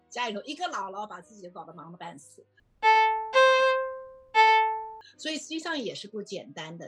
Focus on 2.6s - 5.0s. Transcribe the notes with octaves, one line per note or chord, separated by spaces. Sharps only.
A4
C5
A4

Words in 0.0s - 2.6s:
家里头一个姥姥把自己搞得忙得半死，